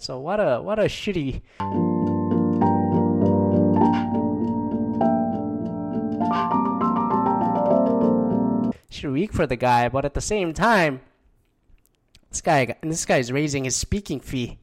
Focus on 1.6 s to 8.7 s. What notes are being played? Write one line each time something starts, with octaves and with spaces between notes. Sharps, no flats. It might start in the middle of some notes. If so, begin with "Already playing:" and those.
Already playing: G2 A5 C6
F3 A#3 D4
G2
F3 A#3 D4
G2 G5 A#5
F3 A#3 D4
G2
F3 A#3 D4
A5
A#1 G5 A#5
A#2 A3 D4
A#1
A#2 A3 D4
A#1 E5 G5
A#2 A3 D4
A#1
A#2 A3 D4
A#1 F5 A5
D6
A5 C6
A#2 G3 C4 A#5 D6
A#5 D6
A#1 C6 E6
A#5 D6
A#2 G3 C4 A5 C6
G5 A#5
A#1 F5 A5
D5 F5
D5
A#2 G3 C4 C5 E5
A#4 D5
A#1 A4 C5
A#2 G3 C4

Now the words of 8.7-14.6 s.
shitty week for the guy. But at the same time, this guy this guy's raising his speaking fee.